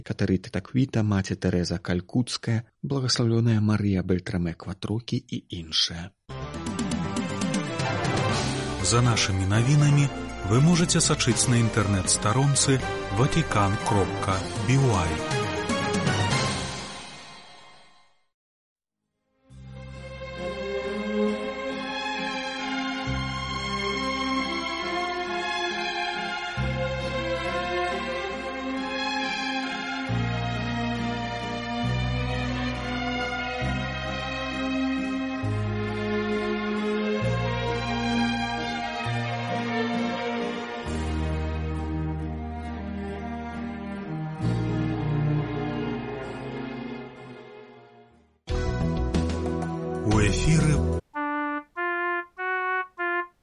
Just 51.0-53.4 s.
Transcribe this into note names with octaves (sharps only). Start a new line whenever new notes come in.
D4
F4
F#4
F4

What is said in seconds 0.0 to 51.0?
катарыты таквіта маці тэреза калькутская благословлёная марыя бальтраме кватрокі і іншая за нашымі навінамі вы можете сачыць на інтэрнэт-старонцы Ватикан. Кропка. Біуай. vatican.by.